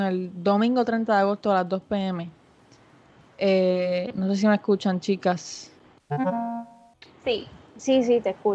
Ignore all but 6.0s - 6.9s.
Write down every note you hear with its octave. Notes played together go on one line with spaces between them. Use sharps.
D3
C4
F#3
A#3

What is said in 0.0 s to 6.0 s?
el domingo 30 de agosto a las 2 pm. Eh, no sé si me escuchan, chicas.